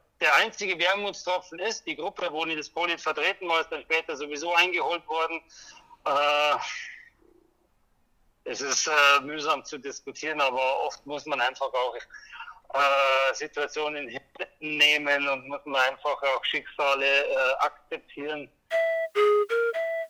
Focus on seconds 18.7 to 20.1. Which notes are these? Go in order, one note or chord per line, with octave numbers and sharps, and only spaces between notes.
E5
G#4
A#4
E5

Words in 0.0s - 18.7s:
der einzige Wermutstropfen ist, die Gruppe, wo Nils Polit vertreten war, ist dann später sowieso eingeholt worden. Äh, es ist äh, mühsam zu diskutieren, aber oft muss man einfach auch äh, Situationen nehmen und muss man einfach auch Schicksale äh, akzeptieren.